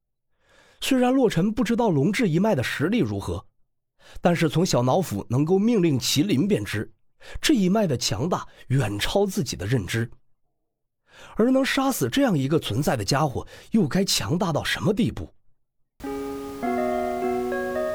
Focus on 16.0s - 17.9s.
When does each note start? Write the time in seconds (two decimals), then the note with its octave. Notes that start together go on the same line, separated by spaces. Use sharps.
16.04 C#4 G#4
16.63 B3 F#4 F5
16.78 D#5
16.92 F5
17.22 B3 F#4
17.52 C#5
17.75 D#5